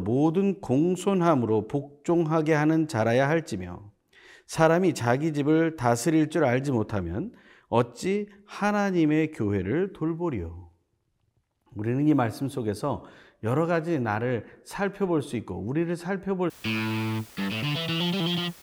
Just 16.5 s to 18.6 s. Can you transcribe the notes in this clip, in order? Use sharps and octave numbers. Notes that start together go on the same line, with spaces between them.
A2
G2
A2
D3
E3
E3
F3
G3
E3
F3
F3